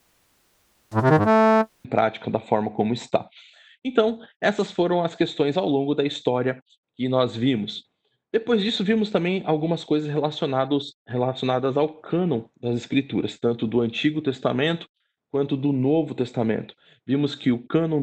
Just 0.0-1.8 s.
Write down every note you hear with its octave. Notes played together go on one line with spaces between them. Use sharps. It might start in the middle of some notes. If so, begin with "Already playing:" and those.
A2
C3
D#3
G#2
A3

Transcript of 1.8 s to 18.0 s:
prática da forma como está. Então, essas foram as questões ao longo da história que nós vimos. Depois disso, vimos também algumas coisas relacionadas, relacionadas ao cânon das Escrituras, tanto do Antigo Testamento quanto do Novo Testamento. Vimos que o cânon